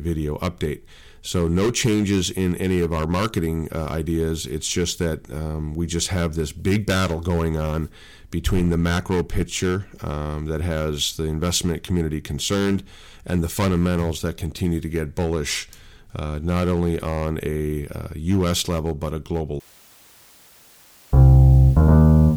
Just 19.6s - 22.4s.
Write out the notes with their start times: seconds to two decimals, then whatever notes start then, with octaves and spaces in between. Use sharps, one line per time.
21.13 C2
21.77 D#2
21.88 D#2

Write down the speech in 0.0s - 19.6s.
video update. So, no changes in any of our marketing uh, ideas. It's just that um, we just have this big battle going on between the macro picture um, that has the investment community concerned and the fundamentals that continue to get bullish, uh, not only on a U.S. Uh, level, but a global